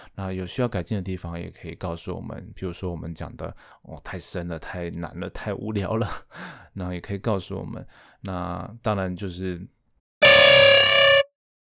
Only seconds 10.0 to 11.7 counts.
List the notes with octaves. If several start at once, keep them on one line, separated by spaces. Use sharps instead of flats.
C#5 D5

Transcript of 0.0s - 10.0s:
那有需要改进的地方，也可以告诉我们。比如说我们讲的哦太深了、太难了、太无聊了，那也可以告诉我们。那当然就是